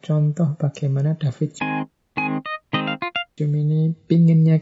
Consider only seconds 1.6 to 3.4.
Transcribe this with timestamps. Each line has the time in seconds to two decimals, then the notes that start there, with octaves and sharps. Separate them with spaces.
1.61 D#3 G#3 C4 G#5
2.17 D#3 G#3 C4 G#5
2.46 D#5
2.73 D#3 G#3 C4 D#5
2.87 F5
3.02 F4
3.16 F5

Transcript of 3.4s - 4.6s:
Hume ini pinginnya